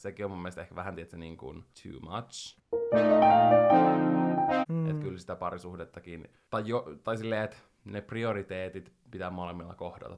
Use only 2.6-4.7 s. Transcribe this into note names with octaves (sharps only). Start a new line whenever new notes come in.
A#4
A#2 A3 D#4 D5
D#5
G5
F5
D5
D3 F3 C4 D#4 G5
G5
C4 D#4 F5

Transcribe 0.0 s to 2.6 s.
Sekin on mun mielestä ehkä vähän, tietysti, niin kuin too much.